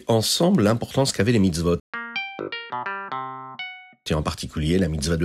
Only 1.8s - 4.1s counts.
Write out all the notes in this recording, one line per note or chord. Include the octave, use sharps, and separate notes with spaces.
A#3
G5
G1
A#4
B2
G3
C3
F#5